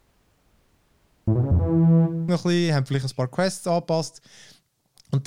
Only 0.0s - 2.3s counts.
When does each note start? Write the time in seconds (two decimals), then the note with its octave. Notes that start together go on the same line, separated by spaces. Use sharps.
1.27 A2
1.35 B2
1.43 C#3
1.51 F2
1.59 E3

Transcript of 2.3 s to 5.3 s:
noch ein bisschen, haben vielleicht ein paar Quests angepasst und